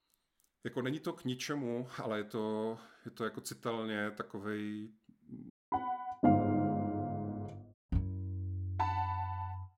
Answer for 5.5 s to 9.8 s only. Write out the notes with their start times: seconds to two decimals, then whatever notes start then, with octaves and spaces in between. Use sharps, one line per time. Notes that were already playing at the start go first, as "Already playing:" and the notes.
5.72 F#5 B5
6.23 G1 G#2 F5
7.92 F#2 E4
8.79 F#5 A5 B5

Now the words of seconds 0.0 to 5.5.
jako není to k ničemu, ale je to, je to jako citelně takový